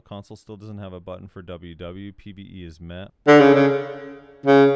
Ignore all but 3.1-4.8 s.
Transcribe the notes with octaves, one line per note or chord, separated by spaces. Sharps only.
D3
C#3
C#3
C#3